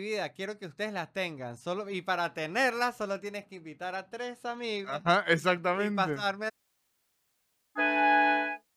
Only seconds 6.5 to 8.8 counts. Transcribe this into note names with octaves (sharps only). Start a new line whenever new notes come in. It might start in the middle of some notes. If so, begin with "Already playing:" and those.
A3 D4 B4 G#5